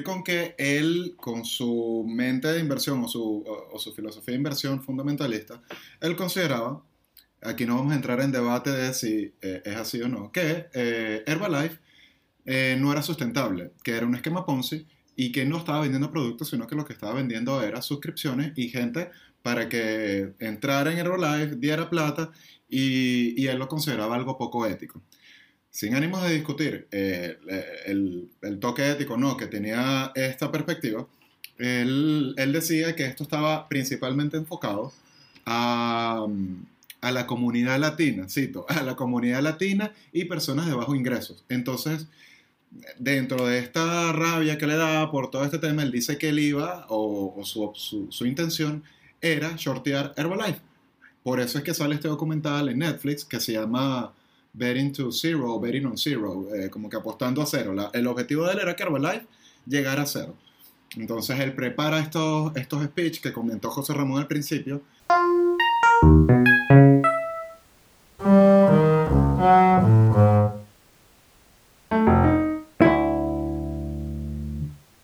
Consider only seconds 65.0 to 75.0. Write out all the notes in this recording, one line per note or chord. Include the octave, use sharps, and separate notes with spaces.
F4
A#5
A#4
D#2
B2
G#5
C#3
E5
G3
D#3
C#2
F#3
A2
G#2
A3
F1
D#4
D2 E4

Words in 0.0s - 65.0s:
con que él, con su mente de inversión o su, o, o su filosofía de inversión fundamentalista, él consideraba, aquí no vamos a entrar en debate de si eh, es así o no, que eh, Herbalife eh, no era sustentable, que era un esquema Ponzi y que no estaba vendiendo productos, sino que lo que estaba vendiendo era suscripciones y gente para que entrara en Herbalife, diera plata y, y él lo consideraba algo poco ético sin ánimos de discutir eh, el, el, toque ético no que tenía esta perspectiva, él, él, decía que esto estaba principalmente enfocado a, a, la comunidad latina, cito, a la comunidad latina y personas de bajos ingresos. Entonces, dentro de esta rabia que le daba por todo este tema, él dice que él iba, o, su, su, intención era shortear Herbalife. Por eso es que sale este documental en Netflix que se llama betting to zero, betting on zero, eh, como que apostando a cero. El objetivo de él era que Herbalife llegara a cero. Entonces él prepara estos, estos speech que comentó José Ramón al principio,